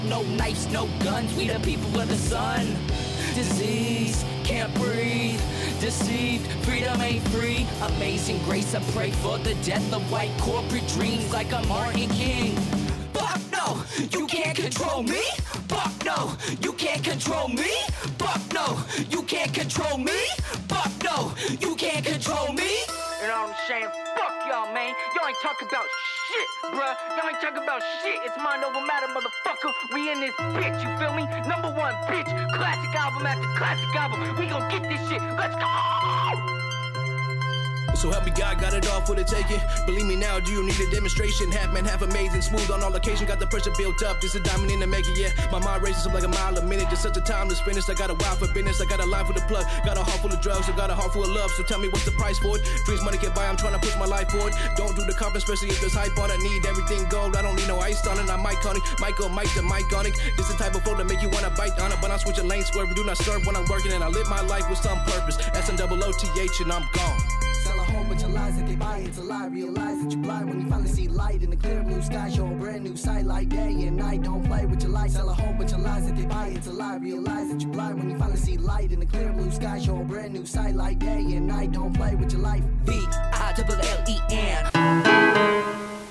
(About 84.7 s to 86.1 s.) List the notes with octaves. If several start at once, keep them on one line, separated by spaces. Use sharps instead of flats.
E3
A3 E4 G#4
G#3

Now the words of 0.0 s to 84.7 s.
No knives, no guns. We the people of the sun. Disease, can't breathe. Deceived, freedom ain't free. Amazing grace, I pray for the death of white corporate dreams like a Martin King. You can't control me. Fuck no, you can't control me. Fuck no, you can't control me. Fuck no, you can't control me. You know what I'm saying? Fuck y'all, man. Y'all ain't talking about shit, bruh. Y'all ain't talking about shit. It's mind over matter, motherfucker. We in this bitch, you feel me? Number one, bitch. Classic album after classic album. We gon' get this shit. Let's go! So help me God, got it all for the taking. Believe me now, do you need a demonstration? Half man, half amazing, smooth on all occasion. Got the pressure built up. This a diamond in the mega, yeah. My mind races up like a mile a minute. Just such a timeless finish. I got a wild for business. I got a line for the plug. Got a heart full of drugs. I got a heart full of love. So tell me what's the price for it? Dreams money can buy. I'm trying to push my life forward. Don't do the comp, especially if there's hype on it. Need everything gold. I don't need no ice on it. I'm iconic. Michael, Mike, the Myconic. This the type of flow that make you wanna bite on it. But I'm switching lanes, swerve. Do not serve when I'm working, and I live my life with some purpose. S double and I'm gone. It's a lie. Realize that you're blind when you finally see light in the clear blue sky. Show a brand new sight like day and night. Don't play with your life. Sell a whole bunch of lies that they buy. It's a lie. Realize that you're blind when you finally see light in the clear blue sky. Show a brand new sight like day and night. Don't play with your life. V I double L E N.